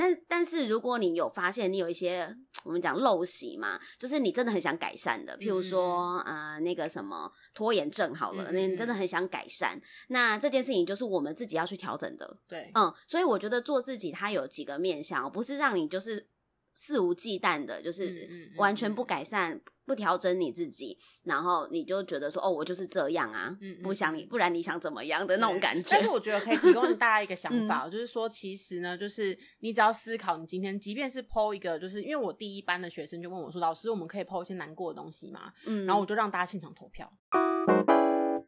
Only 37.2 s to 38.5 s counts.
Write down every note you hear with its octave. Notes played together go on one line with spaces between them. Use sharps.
E4 F#4 D6 D#6
F#3 G#3 D#4 F#4 A#4 C5
C#4 E4 G#4 B4 D5 G5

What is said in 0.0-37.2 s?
那但是如果你有发现你有一些。我们讲陋习嘛，就是你真的很想改善的，譬如说，嗯、呃，那个什么拖延症好了，那、嗯、你真的很想改善，那这件事情就是我们自己要去调整的。对，嗯，所以我觉得做自己，它有几个面向，不是让你就是肆无忌惮的，就是完全不改善。嗯嗯嗯不调整你自己，然后你就觉得说哦，我就是这样啊，嗯，不想你，不然你想怎么样的那种感觉。但是我觉得可以提供大家一个 想法，嗯、就是说，其实呢，就是你只要思考，你今天即便是 po 一个，就是因为我第一班的学生就问我说，老师，我们可以 po 一些难过的东西吗？嗯，然后我就让大家现场投票。